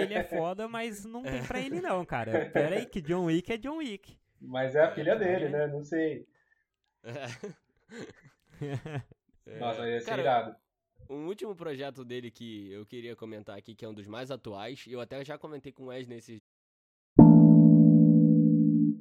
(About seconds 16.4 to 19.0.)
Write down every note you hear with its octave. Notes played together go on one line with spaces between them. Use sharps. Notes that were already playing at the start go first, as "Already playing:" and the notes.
E3 A3 A#3 D4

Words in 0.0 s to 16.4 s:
ele é foda, mas não tem pra ele não, cara. Pera aí, que John Wick é John Wick. Mas é a filha dele, é. né? Não sei. Nossa, ia ser cara, irado. Um último projeto dele que eu queria comentar aqui, que é um dos mais atuais, eu até já comentei com o Wesley esses